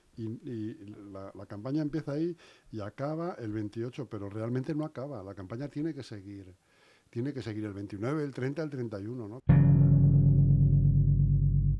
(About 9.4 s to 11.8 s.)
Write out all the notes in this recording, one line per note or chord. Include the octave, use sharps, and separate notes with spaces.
G1 C#3 E3 F#3